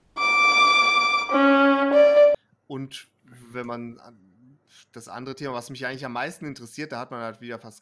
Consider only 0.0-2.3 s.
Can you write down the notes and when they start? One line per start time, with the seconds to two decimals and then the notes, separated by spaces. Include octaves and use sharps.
0.18 D6
1.32 C#4
1.93 D5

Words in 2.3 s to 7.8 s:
Und wenn man an- das andere Thema, was mich eigentlich am meisten interessiert, da hat man halt wieder fast